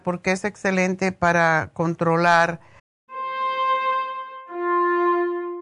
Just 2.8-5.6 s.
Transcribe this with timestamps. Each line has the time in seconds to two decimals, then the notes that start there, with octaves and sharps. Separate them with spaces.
3.12 C5
4.49 F4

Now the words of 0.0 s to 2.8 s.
porque es excelente para controlar